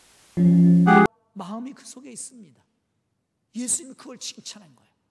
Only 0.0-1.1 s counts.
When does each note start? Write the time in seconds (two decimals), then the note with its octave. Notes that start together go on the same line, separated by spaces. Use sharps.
0.37 F3 C#4
0.87 G#3 F4 G4 G#4 F#5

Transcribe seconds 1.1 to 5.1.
마음이 그 속에 있습니다. 예수님이 그걸 칭찬한 거예요.